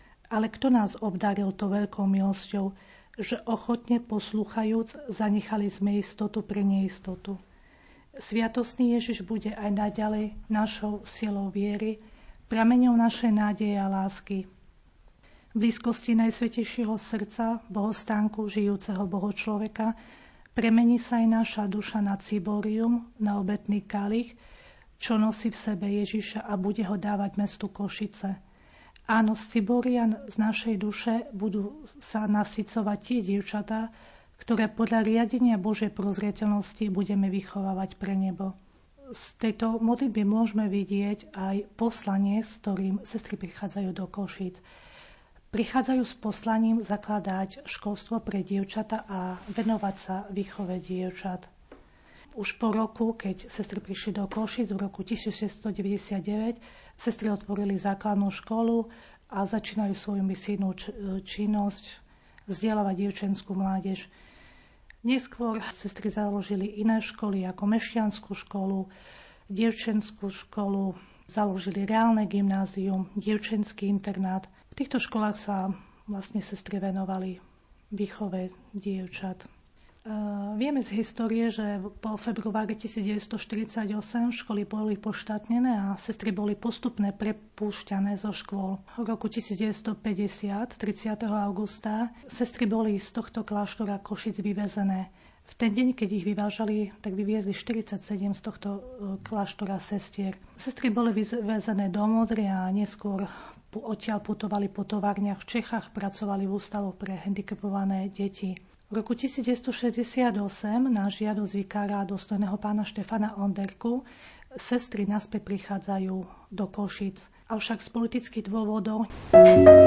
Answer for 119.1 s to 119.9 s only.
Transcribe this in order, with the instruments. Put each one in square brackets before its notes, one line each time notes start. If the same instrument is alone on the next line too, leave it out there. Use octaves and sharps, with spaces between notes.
[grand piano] F#3 E5
F#2
D#5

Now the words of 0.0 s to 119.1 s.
ale kto nás obdaril to veľkou milosťou, že ochotne poslúchajúc zanechali sme istotu pre neistotu. Sviatostný Ježiš bude aj naďalej našou silou viery, prameňou našej nádeje a lásky. V blízkosti Najsvetejšieho srdca, bohostánku žijúceho boho človeka, premení sa aj naša duša na ciborium, na obetný kalich, čo nosí v sebe Ježiša a bude ho dávať mestu Košice– Áno, z Ciborian z našej duše budú sa nasycovať tie dievčatá, ktoré podľa riadenia Božej prozreteľnosti budeme vychovávať pre nebo. Z tejto modlitby môžeme vidieť aj poslanie, s ktorým sestry prichádzajú do Košic. Prichádzajú s poslaním zakladať školstvo pre dievčata a venovať sa výchove dievčat. Už po roku, keď sestry prišli do Košic v roku 1699, sestry otvorili základnú školu a začínajú svoju misijnú činnosť vzdelávať dievčenskú mládež. Neskôr sestry založili iné školy ako Mešťanskú školu, dievčenskú školu, založili reálne gymnázium, dievčenský internát. V týchto školách sa vlastne sestry venovali výchove dievčat. Vieme z histórie, že po februári 1948 školy boli poštátnené a sestry boli postupne prepúšťané zo škôl. V roku 1950, 30. augusta, sestry boli z tohto kláštora Košic vyvezené. V ten deň, keď ich vyvážali, tak vyviezli 47 z tohto e, kláštora sestier. Sestry boli vyvezené do Modry a neskôr odtiaľ putovali po továrniach v Čechách, pracovali v ústavoch pre handicapované deti. V roku 1968 na žiadosť vikára dostojného pána Štefana Onderku sestry naspäť prichádzajú do Košic. Avšak z politických dôvodov